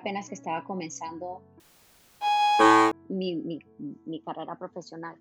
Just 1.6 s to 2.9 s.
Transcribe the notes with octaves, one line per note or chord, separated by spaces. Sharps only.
G#5
A2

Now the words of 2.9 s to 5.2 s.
mi, mi, mi, carrera profesional.